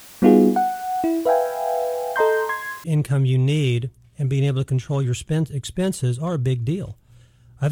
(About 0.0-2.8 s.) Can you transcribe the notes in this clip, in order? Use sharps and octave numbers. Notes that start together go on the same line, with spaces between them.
G3 B3 D#4 F4 F#4 G#4
F#5
E4
B4 E5 F5 G5 G#5
A4 D#5 A#5 C6 G6
C6 G#6